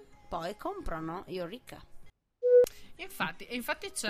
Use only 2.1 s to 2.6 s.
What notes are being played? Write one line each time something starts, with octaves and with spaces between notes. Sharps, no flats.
B4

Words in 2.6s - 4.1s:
Infatti, infatti c'è.